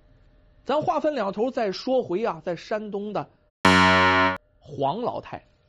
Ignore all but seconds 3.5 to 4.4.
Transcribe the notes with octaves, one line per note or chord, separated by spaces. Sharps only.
F#2